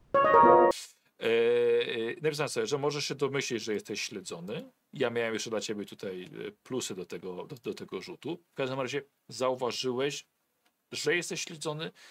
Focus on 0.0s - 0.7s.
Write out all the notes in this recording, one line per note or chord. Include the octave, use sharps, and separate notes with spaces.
C#5
D#5
A#4 C#5
B3 F4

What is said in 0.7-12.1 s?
E, e, napisałem sobie, że możesz się domyślić, że jesteś śledzony. Ja miałem jeszcze dla ciebie tutaj e, plusy do tego, do, do tego rzutu. W każdym razie zauważyłeś, że jesteś śledzony,